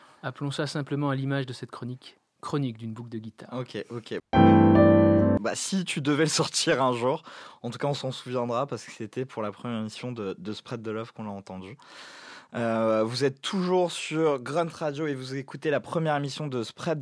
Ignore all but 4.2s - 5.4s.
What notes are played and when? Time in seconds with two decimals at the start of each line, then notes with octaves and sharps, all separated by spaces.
4.33 G2 E3 A3 C4 G5
4.75 D5
5.17 E3 A3 C4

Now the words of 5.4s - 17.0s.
Bah, si tu devais le sortir un jour, en tout cas, on s'en souviendra parce que c'était pour la première émission de, de Spread the Love qu'on l'a entendu. Euh, vous êtes toujours sur Grunt Radio et vous écoutez la première émission de Spread